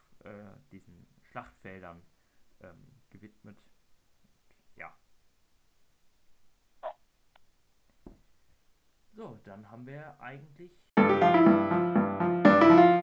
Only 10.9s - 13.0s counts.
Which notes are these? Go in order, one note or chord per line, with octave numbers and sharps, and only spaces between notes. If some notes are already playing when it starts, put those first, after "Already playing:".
G2 A4
G4
F3 F4
E4
G2
F3
G2
F3
G2 D4
E4
F3
F4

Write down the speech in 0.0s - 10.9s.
äh, diesen Schlachtfeldern ähm, gewidmet. Ja. So, dann haben wir eigentlich,